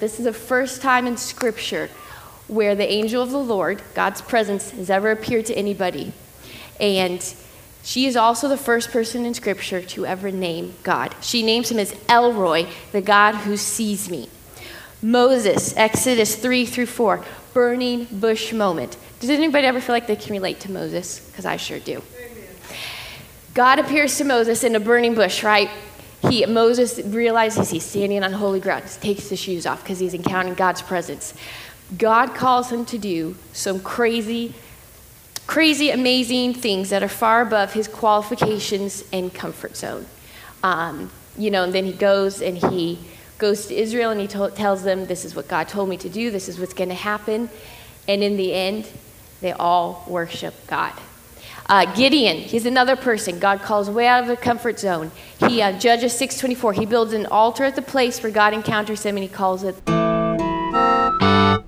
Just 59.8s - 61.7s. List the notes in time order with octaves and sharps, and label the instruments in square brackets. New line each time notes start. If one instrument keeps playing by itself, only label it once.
[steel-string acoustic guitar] E3 A3 [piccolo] D6
[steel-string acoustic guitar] F#3 [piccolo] B5
[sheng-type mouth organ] A#3 C4 A#5 [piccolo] E6
[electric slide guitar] G2 G3 [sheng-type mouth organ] A4 F#5 [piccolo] D6